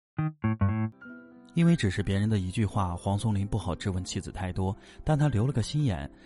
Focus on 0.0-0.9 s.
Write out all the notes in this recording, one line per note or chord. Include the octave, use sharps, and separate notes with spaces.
D#3
A2
G2
A2